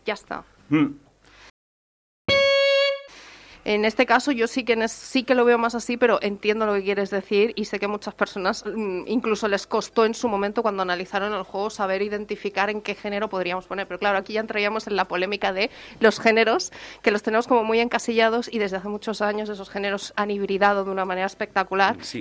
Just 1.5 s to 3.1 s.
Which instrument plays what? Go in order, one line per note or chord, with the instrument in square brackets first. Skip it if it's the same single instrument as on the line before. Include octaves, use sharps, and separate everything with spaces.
[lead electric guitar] C#5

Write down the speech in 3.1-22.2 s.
En este caso yo sí que, en es- sí que lo veo más así, pero entiendo lo que quieres decir y sé que muchas personas mm, incluso les costó en su momento cuando analizaron el juego saber identificar en qué género podríamos poner. Pero claro, aquí ya entraríamos en la polémica de los géneros, que los tenemos como muy encasillados y desde hace muchos años esos géneros han hibridado de una manera espectacular Sí.